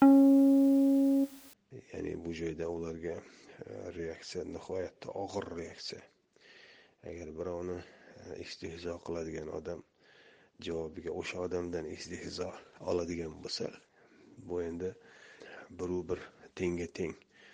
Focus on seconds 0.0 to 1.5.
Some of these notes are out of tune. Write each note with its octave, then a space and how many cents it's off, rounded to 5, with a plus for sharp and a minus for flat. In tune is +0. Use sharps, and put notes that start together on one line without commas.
C#4 -20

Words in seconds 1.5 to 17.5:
Ya'ni bu joyda ularga e, reaksiya nihoyatda og'ir reaksiya. Agar birovni istehzo qiladigan odam javobiga o'sha odamdan istehzo oladigan bo'lsa bu endi biru bir tengga teng